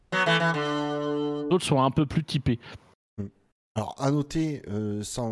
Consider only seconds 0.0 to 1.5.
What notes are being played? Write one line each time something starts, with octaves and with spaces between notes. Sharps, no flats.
F#3 B3
E3 A3
E3
D3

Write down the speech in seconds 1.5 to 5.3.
autres sont un peu plus typés. Alors, à noter, euh, sans.